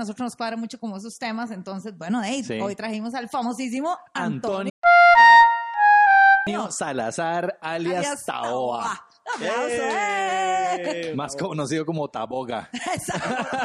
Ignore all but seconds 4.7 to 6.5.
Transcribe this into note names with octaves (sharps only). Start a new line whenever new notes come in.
F5
A#5
G#5
G5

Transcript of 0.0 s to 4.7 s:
nosotros nos cuadra mucho como esos temas. Entonces, bueno, de ahí, Sí. hoy trajimos al famosísimo Antonio,